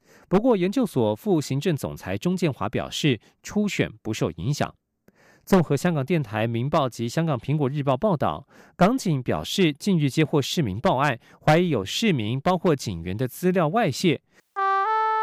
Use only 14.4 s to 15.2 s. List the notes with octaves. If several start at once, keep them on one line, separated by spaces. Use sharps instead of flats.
G4
A4